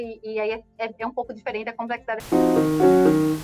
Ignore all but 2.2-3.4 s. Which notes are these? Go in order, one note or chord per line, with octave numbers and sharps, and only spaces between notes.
F3 C4 D#4 F#4
D#3
F#3 C#4 F#4
D#3